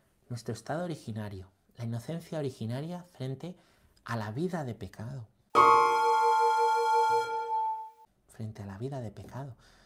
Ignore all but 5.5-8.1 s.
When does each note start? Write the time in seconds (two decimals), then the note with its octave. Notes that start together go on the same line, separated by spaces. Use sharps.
5.55 A#4 A5 C6 C#6 D#6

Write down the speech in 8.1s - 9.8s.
frente a la vida de pecado.